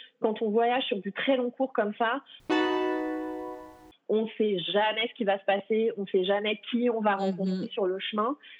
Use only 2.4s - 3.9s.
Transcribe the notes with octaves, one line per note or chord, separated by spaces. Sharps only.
D#4 F#4 B4 A5 B5